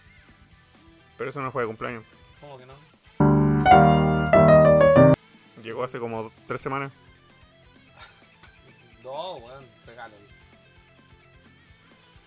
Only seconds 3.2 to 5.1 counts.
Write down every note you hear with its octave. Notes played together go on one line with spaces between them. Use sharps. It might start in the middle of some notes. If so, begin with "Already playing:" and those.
Already playing: D2 D3 G3
F#5
D#2 D#3 G3 F5
D#2 D#3 G3 E5
D#5
D5
C#5
C3 D#3 D5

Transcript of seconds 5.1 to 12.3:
Llegó hace como tres semanas. No, weón, regalo.